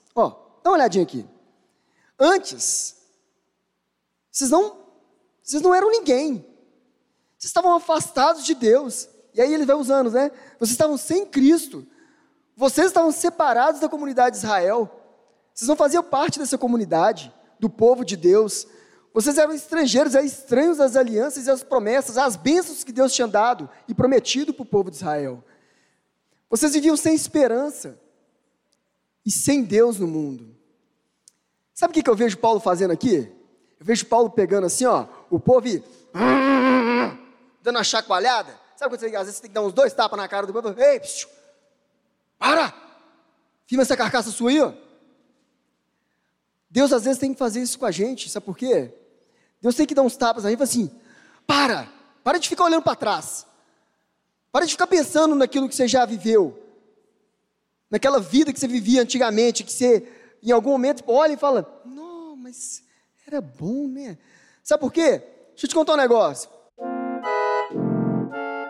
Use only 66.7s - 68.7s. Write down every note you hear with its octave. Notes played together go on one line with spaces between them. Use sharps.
A#3 C4 F4
G#4 B4 D#5 E5 B5 F#6
C3 D#3 F3 G3 A3 A#3
C#4 A4 F5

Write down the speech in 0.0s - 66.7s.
ó, dá uma olhadinha aqui. Antes, vocês não, vocês não eram ninguém, vocês estavam afastados de Deus, e aí ele vai usando, né? Vocês estavam sem Cristo. Vocês estavam separados da comunidade de Israel. Vocês não faziam parte dessa comunidade, do povo de Deus. Vocês eram estrangeiros, eram estranhos às alianças e às promessas, às bênçãos que Deus tinha dado e prometido para o povo de Israel. Vocês viviam sem esperança e sem Deus no mundo. Sabe o que eu vejo Paulo fazendo aqui? Eu vejo Paulo pegando assim, ó, o povo e dando uma chacoalhada. Sabe quando você às vezes você tem que dar uns dois tapas na cara do povo? Ei, psiu, para! Firma essa carcaça sua aí, ó. Deus às vezes tem que fazer isso com a gente, sabe por quê? Deus tem que dar uns tapas aí e falar assim: para, para de ficar olhando para trás. Para de ficar pensando naquilo que você já viveu. Naquela vida que você vivia antigamente, que você, em algum momento, olha e fala: Não, mas era bom, né? Sabe por quê? Deixa eu te contar um negócio.